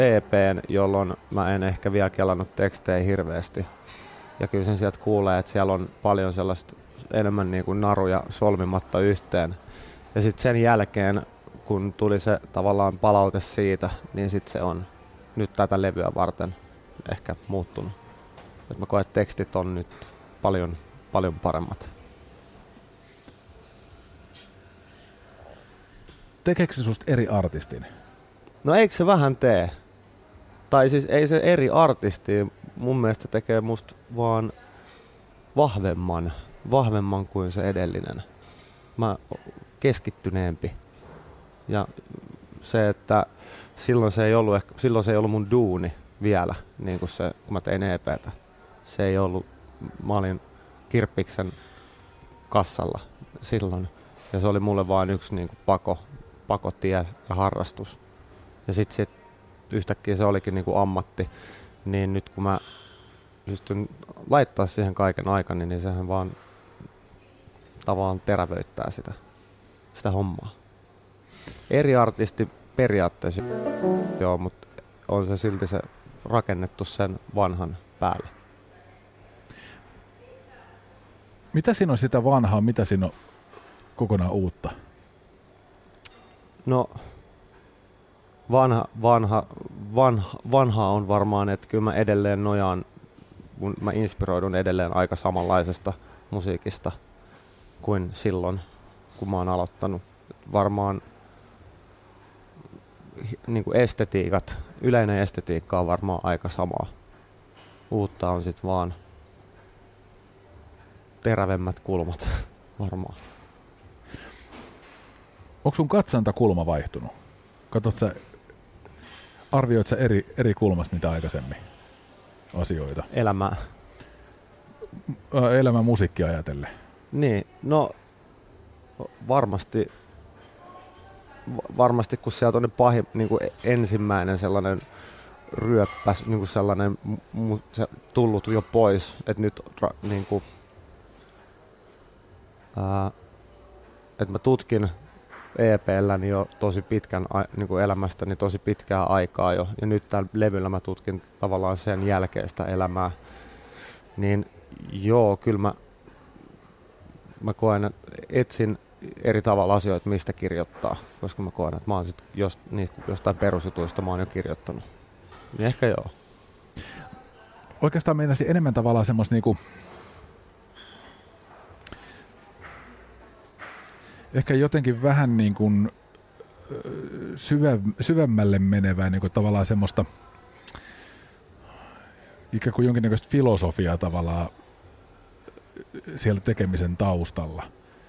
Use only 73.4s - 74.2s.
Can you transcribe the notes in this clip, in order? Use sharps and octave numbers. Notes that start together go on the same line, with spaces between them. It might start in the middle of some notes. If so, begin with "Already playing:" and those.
Already playing: B2 F#4
A3
D4
E3 F#3
A3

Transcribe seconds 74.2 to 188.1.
joo, mutta on se silti se rakennettu sen vanhan päälle. Mitä siinä on sitä vanhaa, mitä siinä on kokonaan uutta? No, vanha, vanha, vanha, vanha on varmaan, että kyllä mä edelleen nojaan, kun mä inspiroidun edelleen aika samanlaisesta musiikista kuin silloin, kun mä oon aloittanut. Varmaan niin kuin estetiikat, yleinen estetiikka on varmaan aika samaa. Uutta on sitten vaan terävemmät kulmat varmaan. Onko sun katsantakulma vaihtunut? Katsot sä, arvioit sä eri, eri kulmasta mitä aikaisemmin asioita? Elämää. Ö, Elämän musiikkia ajatellen. Niin, no varmasti, va- varmasti kun sieltä on ne pahin, niin kuin ensimmäinen sellainen ryöppäs, niin kuin sellainen se tullut jo pois, että nyt niin kuin, ää, että mä tutkin EPlläni jo tosi pitkän niin kuin elämästäni tosi pitkää aikaa jo, ja nyt tällä levyllä mä tutkin tavallaan sen jälkeistä elämää, niin joo, kyllä mä mä koen, etsin eri tavalla asioita, mistä kirjoittaa, koska mä koen, että mä oon sit jost, niin, jostain perusjutuista mä oon jo kirjoittanut. Niin ehkä joo. Oikeastaan meinasin enemmän tavallaan semmoista niinku, ehkä jotenkin vähän niin kuin syvä, syvemmälle menevää niin kuin tavallaan semmoista ikään kuin jonkinnäköistä filosofiaa tavallaan siellä tekemisen taustalla.